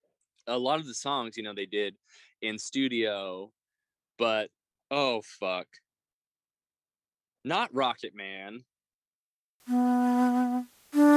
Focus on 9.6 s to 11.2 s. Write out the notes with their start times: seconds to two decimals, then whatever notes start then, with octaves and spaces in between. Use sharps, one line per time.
9.68 B3
10.94 D4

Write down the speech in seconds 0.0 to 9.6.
a lot of the songs, you know, they did in studio, but oh, fuck. Not Rocket Man.